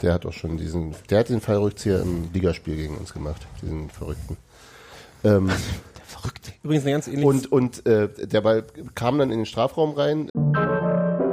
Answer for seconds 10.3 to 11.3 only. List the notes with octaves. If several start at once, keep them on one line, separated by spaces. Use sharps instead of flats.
E2 D3 F#3 A#3
F3 G#4 D#5 C6 E6 G6
A4 C#5
F3 D5 D#5
C4 C#4 F#4 G4 B4 E5